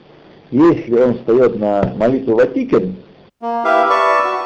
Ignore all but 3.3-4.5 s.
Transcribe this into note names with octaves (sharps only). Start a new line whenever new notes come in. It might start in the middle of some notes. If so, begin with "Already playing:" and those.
A#3
E4 G4 B4 E5 F5
B4 D5 E5 A5 C#6
F#4